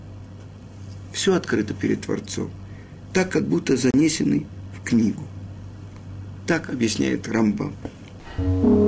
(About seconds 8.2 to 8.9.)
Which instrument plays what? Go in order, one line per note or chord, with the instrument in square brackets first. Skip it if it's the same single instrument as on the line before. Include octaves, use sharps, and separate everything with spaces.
[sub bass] F#2
[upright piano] G#3